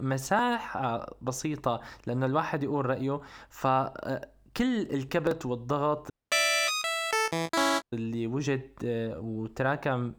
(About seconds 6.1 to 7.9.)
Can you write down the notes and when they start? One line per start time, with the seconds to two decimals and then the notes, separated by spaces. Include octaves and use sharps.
6.32 D5 E5 D6
6.68 D#6
6.84 E5
7.13 A4
7.32 E3
7.53 C#4 E4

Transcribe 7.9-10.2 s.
اللي وجد آه، وتراكم